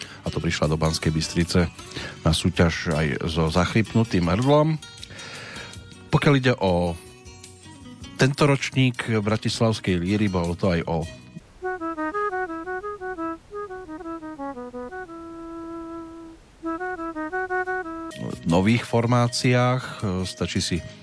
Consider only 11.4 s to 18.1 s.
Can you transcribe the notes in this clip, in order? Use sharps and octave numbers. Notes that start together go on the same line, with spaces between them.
F#4
E4
D#4
G#4
F#4
E4
F#4
G#4
F#4
E4
G#4
F#4
D#4
F#4
E4
D#4
C#4
B3
B3
F#4
E4
E4
F#4
E4
D#4
F#4
F#4
F#4
E4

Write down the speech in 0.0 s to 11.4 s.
a to prišla do Banskej Bystrice na súťaž aj so zachrypnutým hrdlom. Pokiaľ ide o tento ročník Bratislavskej líry, bolo to aj o